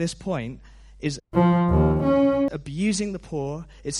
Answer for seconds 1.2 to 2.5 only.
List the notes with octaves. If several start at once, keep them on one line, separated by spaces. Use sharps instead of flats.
F3
D#2
C#4